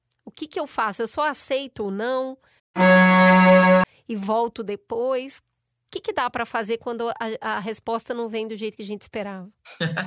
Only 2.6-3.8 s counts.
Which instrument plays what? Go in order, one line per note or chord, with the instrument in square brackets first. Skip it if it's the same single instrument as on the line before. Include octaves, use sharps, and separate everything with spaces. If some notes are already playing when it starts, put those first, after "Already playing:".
[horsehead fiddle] F#3 C#5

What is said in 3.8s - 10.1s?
e volto depois? O que, que dá para fazer quando a, a resposta não vem do jeito que a gente esperava?